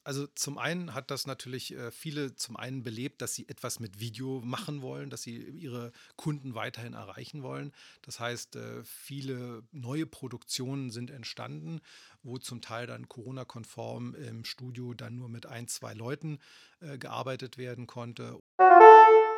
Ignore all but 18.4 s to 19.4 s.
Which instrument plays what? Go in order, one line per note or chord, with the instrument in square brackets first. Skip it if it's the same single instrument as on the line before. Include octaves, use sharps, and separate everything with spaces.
[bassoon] F#4
F4
A4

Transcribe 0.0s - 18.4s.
Also zum einen hat das natürlich äh, viele zum einen belebt, dass sie etwas mit Video machen wollen, dass sie ihre Kunden weiterhin erreichen wollen. Das heißt, äh, viele neue Produktionen sind entstanden, wo zum Teil dann Corona-konform im Studio dann nur mit ein, zwei Leuten äh, gearbeitet werden konnte.